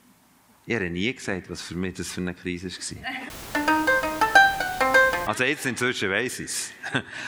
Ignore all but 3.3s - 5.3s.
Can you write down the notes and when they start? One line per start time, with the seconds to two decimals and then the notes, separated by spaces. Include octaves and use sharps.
3.55 D4
3.68 D#4
3.87 C5
4.03 D#4
4.21 A4
4.35 G5
4.60 F#5
4.81 C4
4.94 C5
5.13 F3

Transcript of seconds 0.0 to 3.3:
Ich habe nie gesagt, was für mich das für eine Krise war.